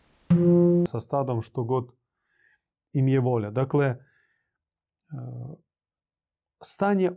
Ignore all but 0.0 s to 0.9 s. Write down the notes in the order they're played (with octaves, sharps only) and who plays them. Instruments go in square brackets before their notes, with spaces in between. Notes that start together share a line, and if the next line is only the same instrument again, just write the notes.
[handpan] F3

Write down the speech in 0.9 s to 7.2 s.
sa stadom što god im je volja. Dakle, stanje